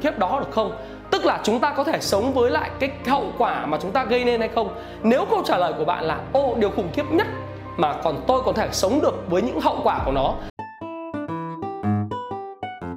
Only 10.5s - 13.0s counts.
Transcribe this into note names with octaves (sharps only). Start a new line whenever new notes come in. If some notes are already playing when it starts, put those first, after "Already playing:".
A5
E4
D4
E3
G4
G#2
B4
G4
F#5
F2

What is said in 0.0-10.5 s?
khiếp đó được không? Tức là chúng ta có thể sống với lại cái hậu quả mà chúng ta gây nên hay không? Nếu câu trả lời của bạn là, ô, điều khủng khiếp nhất mà còn tôi có thể sống được với những hậu quả của nó,